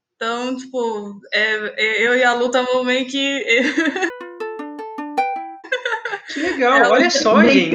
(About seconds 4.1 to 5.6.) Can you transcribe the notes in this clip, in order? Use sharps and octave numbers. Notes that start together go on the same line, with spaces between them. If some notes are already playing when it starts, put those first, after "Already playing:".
Already playing: B4
F4
A4
D4
A4
D4
B4 G5
E4